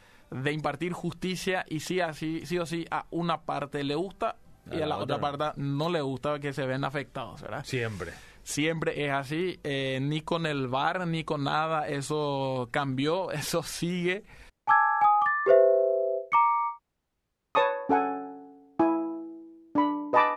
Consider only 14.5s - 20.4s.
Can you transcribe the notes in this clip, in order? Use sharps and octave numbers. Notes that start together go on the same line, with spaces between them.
G#5 A5 D6 E6 G#6
G#5 D#6
D6 A6
G4 B4 C5 E5
A#5 D6 C#7
B4 C#5 A5 C#6 D#6
C#4 A4 F#5 G#5
E4 G#5
D4 B5
B4 D#5 G#5 A5 B5 D6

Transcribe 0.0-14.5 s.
de impartir justicia y sí, así, sí o sí a una parte le gusta y A a la otra parte no le gusta que se ven afectados, ¿verdad? Siempre. Siempre es así, eh, ni con el VAR ni con nada, eso cambió, eso sigue.